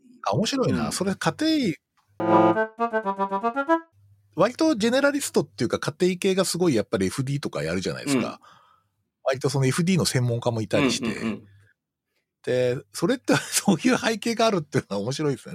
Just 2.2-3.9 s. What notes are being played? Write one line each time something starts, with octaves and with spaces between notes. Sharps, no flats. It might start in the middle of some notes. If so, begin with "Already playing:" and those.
Already playing: A2 F3
G3
A3
A#3
A3
G3
G3
G3
A#3
C#4
E4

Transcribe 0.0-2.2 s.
あ、面白いな。うんそれ家庭医